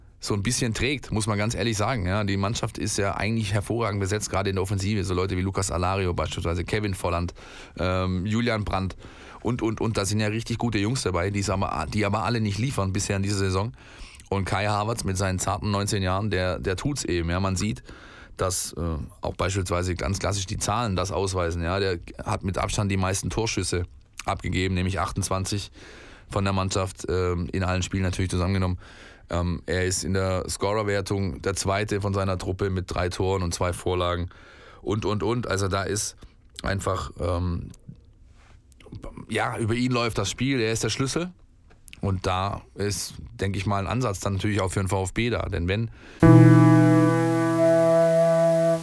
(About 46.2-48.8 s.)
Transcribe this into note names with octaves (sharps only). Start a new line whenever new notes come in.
B2 E3 C4 D#4
E5